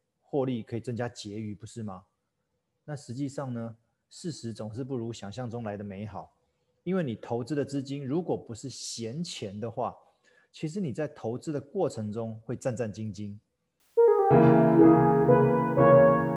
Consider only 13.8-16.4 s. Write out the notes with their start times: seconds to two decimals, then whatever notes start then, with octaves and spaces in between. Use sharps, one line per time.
13.97 A#4
14.08 G#4
14.19 G4
14.30 C#3 E3 A#3 E4
14.79 C#3 E3 A#3 G#4
15.28 C#3 E3 A#3 B4
15.77 C#3 E3 A#3 C#5